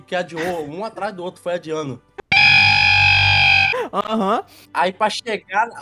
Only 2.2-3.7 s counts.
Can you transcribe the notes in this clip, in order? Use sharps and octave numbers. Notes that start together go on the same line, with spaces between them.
G5 G#5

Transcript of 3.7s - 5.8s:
Aham. Aí pra chegar.